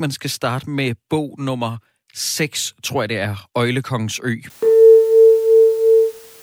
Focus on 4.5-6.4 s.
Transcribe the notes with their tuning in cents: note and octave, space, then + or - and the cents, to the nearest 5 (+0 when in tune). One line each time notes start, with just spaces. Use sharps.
A4 +30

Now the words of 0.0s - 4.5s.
man skal starte med bog nummer 6, tror jeg det er, Øjlekongens Ø.